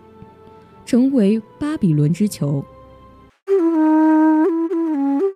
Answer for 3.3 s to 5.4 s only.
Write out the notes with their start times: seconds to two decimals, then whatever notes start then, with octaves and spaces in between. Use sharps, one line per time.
3.48 G4
3.59 E4
3.70 E4
3.75 D#4
4.45 G4
4.49 E4
4.70 G4
4.73 E4
4.87 D#4
4.94 C#4
5.20 G4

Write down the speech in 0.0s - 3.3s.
成为巴比伦之囚。